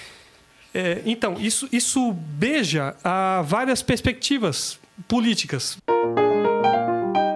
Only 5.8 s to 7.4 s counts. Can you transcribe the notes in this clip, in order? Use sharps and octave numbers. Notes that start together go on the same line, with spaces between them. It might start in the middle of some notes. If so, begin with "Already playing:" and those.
F4 A#4
A#2
D4 G#4
G#3
G#3 A#4
A#2 G5
A#2 F5
F4
G3
D#4 G5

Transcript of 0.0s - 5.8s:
É, então, isso, isso beija a várias perspectivas políticas.